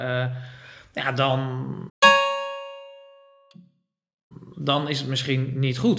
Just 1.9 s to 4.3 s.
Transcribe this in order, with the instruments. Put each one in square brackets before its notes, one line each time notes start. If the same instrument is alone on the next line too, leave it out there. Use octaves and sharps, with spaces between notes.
[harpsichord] C#5 G#5 A#5